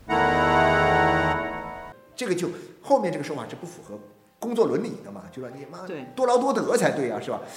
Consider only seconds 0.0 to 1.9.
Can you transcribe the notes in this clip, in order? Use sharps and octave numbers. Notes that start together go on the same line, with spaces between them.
E2 D#3 A3 E4 F#5 A#5